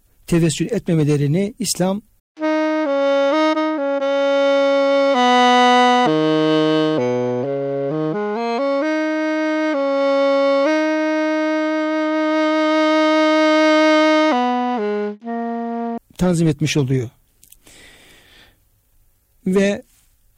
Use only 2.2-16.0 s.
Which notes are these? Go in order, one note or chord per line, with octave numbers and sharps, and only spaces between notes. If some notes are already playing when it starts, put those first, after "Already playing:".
D#4
C#4
D#4
D#4
C#4
C#4
B3
D#3
B2
C#3
D#3
G#3
A#3
C#4
D#4
C#4
D#4
B3
G#3
A#3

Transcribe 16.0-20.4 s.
tanzim etmiş oluyor. Ve